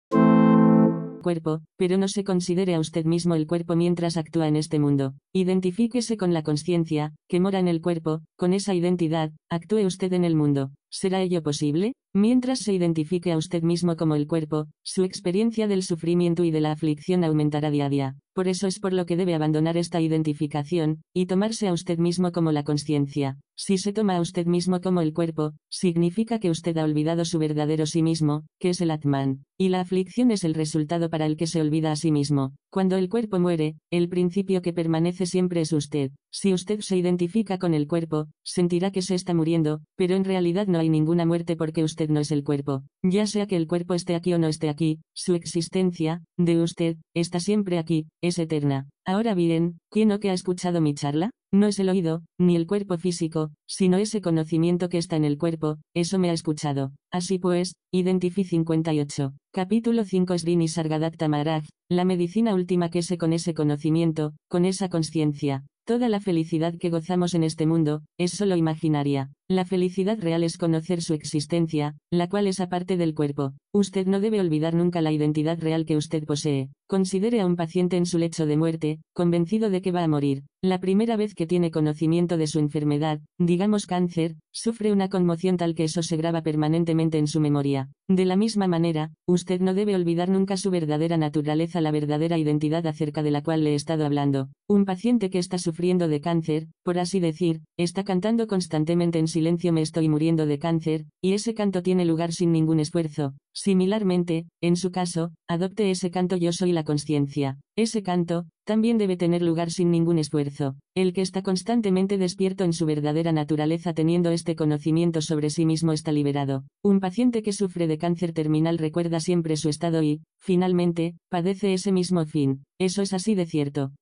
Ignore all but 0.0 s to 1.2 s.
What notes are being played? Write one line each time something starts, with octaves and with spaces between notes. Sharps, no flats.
E3 A3 C4 C5